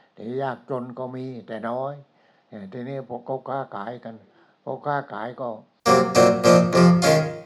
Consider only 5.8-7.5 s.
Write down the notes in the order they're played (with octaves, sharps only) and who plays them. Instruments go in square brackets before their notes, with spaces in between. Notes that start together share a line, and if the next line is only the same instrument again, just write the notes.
[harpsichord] C3 F#3 A#3
A#2 F#3 C4 D#4
A#2 F3 C4 D#4
F2 C3 F3
D#3 G#3 C#4 F4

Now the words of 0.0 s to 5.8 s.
ที่ยากจนก็มีแต่น้อยเนี่ยทีนี้พวกเขาค้าขายกันพวกค้าขายก็